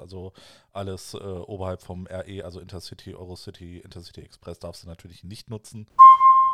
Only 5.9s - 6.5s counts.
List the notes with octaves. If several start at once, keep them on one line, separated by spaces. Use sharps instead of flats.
C6